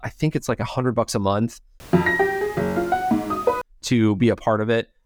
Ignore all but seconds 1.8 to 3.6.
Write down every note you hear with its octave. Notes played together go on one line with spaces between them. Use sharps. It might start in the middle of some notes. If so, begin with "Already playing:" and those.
F2
A#6
G4
G#4
F#1
F4
F#5
G#2
D#6
B4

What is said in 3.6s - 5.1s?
to be a part of it,